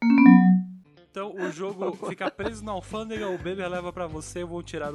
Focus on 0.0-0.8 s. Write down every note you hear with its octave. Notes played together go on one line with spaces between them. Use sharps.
A#3
C#4
B3
F#3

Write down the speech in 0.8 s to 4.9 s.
Então o jogo fica preso na alfândega, o bebê leva pra você, eu vou tirar